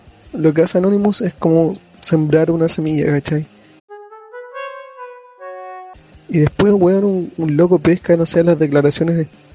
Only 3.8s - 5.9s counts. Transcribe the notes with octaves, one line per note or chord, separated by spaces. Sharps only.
G#4
A4
B4
C5 C#5
B4
F#4 C#5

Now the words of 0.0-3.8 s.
lo que hace Anonymous es como sembrar una semilla, ¿cachai?